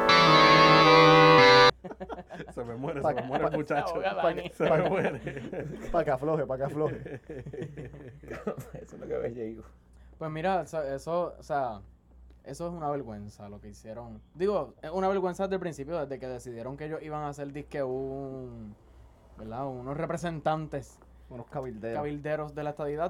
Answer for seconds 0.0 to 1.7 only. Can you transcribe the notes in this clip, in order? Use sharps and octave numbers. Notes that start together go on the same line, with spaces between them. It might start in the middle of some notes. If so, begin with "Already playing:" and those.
Already playing: G3 B3 E4 A4 C#5
E3
D#3
D4 G4 B4
C3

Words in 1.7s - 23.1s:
Se me muere, Pa- se me muere el muchacho. ahoga. Se me muere. para que afloje, para que afloje. Eso es lo que ve Diego. Pues mira, eso, eso, o sea, eso es una vergüenza lo que hicieron. Digo, es una vergüenza desde el principio, desde que decidieron que ellos iban a hacer disque un, ¿verdad? Unos representantes Unos cabilderos. cabilderos de la estadidad.